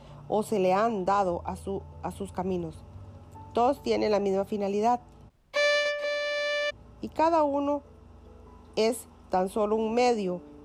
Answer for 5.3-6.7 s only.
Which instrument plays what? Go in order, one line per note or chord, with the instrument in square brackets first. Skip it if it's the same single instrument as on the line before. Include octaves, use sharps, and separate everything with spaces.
[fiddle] D5
D5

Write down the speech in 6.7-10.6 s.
y cada uno es tan solo un medio